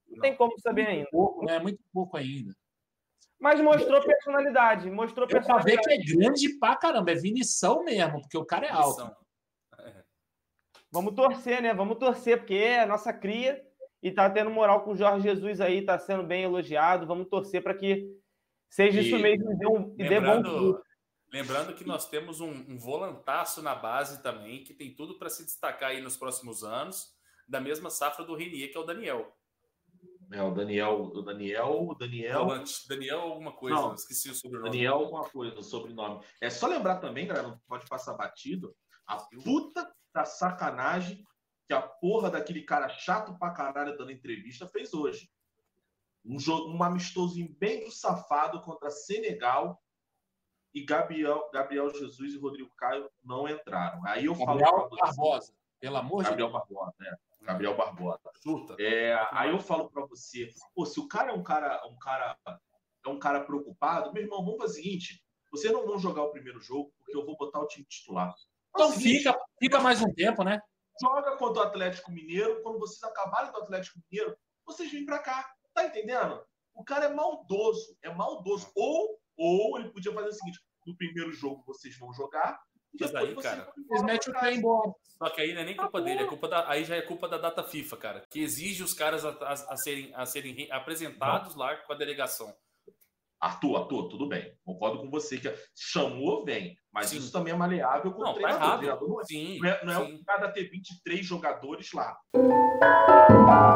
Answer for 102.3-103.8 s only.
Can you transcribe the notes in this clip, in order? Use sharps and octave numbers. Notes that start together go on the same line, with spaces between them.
C4 B4
A5
C#5 E5 A#5 B5 F#6 G#6
F#4 C5 D#5 A5 E6
C2 A2 G#3 A#4 C5 B5
E5 F#5 G#5 D6 F6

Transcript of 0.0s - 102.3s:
Não, tem como saber ainda. Pouco, né? Muito pouco ainda. Mas mostrou personalidade. Mostrou pra ver personalidade. que é grande pra caramba. É vinição mesmo, porque o cara é alto. Vamos torcer, né? Vamos torcer, porque é a nossa cria e tá tendo moral com o Jorge Jesus aí, tá sendo bem elogiado. Vamos torcer para que seja E- isso mesmo e dê, um, e dê bom fruto. lembrando que nós temos um, um volantaço na base também, que tem tudo para se destacar aí nos próximos anos, da mesma safra do Renier, que é o Daniel. É, o Daniel, o Daniel, o Daniel, Volante. Daniel alguma coisa, Não. esqueci o sobrenome. Daniel alguma coisa, o sobrenome. É só lembrar também, galera, não pode passar batido, a puta da sacanagem que a porra daquele cara chato pra caralho dando entrevista fez hoje. Um, jogo, um amistosinho bem do safado contra Senegal e Gabriel, Gabriel Jesus e Rodrigo Caio não entraram. Aí eu falo Gabriel pra você- Barbosa. Pelo amor de Gabriel Deus. Barbosa, né? Gabriel Barbosa. Chuta. É, aí eu falo pra você, pô, se o cara é um cara, um cara, é um cara preocupado, meu irmão, vamos fazer o seguinte: vocês não vão jogar o primeiro jogo, porque eu vou botar o time titular. Então seguinte, fica, fica mais um tempo, né? joga contra o Atlético Mineiro, quando vocês acabarem do Atlético Mineiro, vocês vêm pra cá. Tá entendendo? O cara é maldoso, é maldoso. Ou, ou ele podia fazer o seguinte: no primeiro jogo vocês vão jogar, e Mas depois aí, vocês cara, Eles metem o pé embora. Só que aí não é nem culpa dele, é culpa da, aí já é culpa da data FIFA, cara, que exige os caras a, a- a serem, a serem re- apresentados lá com a delegação. Arthur, Arthur, tudo bem. Concordo com você que chamou, vem. Mas Sim. isso também é maleável com o Não, tá treinador. O treinador não é Sim, Não é, não é sim. o cara ter 23 jogadores lá.